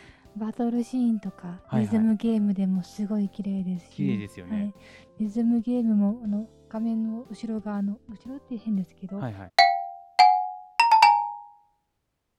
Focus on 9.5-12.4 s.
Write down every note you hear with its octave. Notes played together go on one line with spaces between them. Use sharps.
F5 G5
F#5 G#5
A#5
A5
G#5 A#5